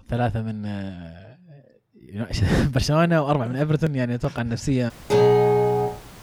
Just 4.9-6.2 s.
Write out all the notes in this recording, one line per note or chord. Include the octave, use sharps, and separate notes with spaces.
B2 F#3 D#4 G#4